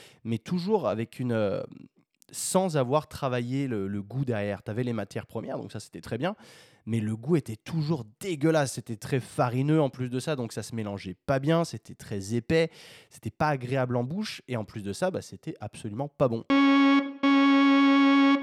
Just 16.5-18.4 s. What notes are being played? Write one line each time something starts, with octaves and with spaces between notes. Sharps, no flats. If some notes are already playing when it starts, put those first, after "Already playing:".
Already playing: C#4
C#4